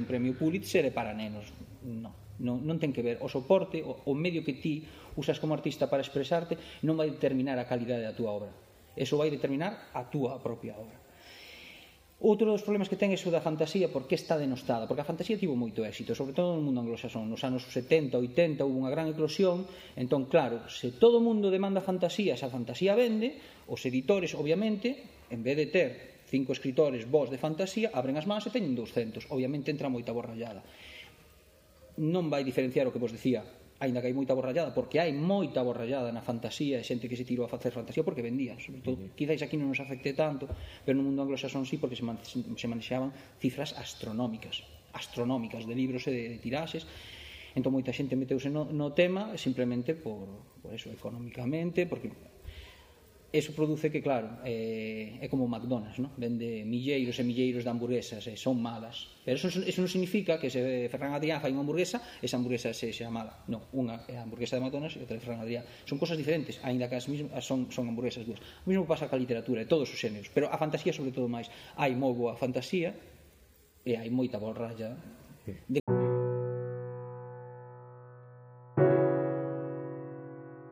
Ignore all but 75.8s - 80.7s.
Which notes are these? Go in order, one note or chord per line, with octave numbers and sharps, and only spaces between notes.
B2 F#3 B3
C#3 E3 B3 F#4 C#5